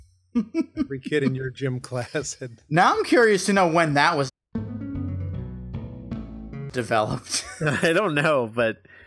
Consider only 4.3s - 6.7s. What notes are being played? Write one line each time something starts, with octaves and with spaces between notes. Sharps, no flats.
A1 G#2 A3
B3
C#4
F#1 F#2 D3 B3
F#3
E3
B1 B2 F#3
B1 A2
A1 A2 A3
C#3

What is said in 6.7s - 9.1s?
developed. I don't know, but